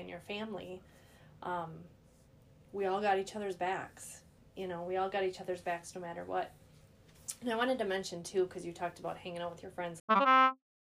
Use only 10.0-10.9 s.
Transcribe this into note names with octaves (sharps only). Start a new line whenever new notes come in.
A3
G3
C#4
C4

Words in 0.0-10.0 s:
in your family, um, we all got each other's backs. You know, we all got each other's backs no matter what. And I wanted to mention too, because you talked about hanging out with your friends